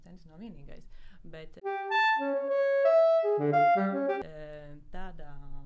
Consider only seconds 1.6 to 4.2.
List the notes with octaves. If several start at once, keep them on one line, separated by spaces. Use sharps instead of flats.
G4
A5
C#4
C#5
C#5
E5
G#4
D3
F5
G3
C#4
G4